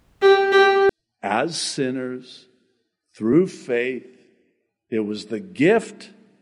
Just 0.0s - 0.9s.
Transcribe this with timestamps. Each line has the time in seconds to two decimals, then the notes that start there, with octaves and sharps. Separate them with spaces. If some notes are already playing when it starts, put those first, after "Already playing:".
0.22 G4
0.52 G4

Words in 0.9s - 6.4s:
as sinners through faith. It was the gift